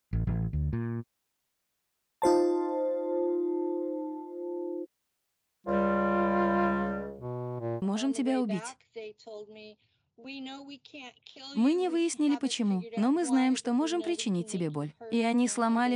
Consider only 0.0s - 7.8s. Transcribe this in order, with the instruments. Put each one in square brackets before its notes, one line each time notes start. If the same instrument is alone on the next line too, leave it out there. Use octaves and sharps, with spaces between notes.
[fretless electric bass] A1
A1
D2
A#2
[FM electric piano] D#4 F4 C5 A5
[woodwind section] C#2 G3 [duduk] F4
[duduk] B2
A#2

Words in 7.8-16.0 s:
можем тебя убить. Back, they told me, "We know we can't kill Мы не выяснили почему, но мы знаем, что можем причинить тебе боль. И они сломали